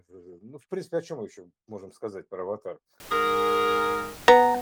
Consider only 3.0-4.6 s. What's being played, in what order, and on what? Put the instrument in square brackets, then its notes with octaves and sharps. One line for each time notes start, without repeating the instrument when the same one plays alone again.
[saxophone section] G#2 G#4 A#4
[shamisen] B3 [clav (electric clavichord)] A#5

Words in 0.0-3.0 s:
Ну, в принципе, о чем мы еще можем сказать про аватар?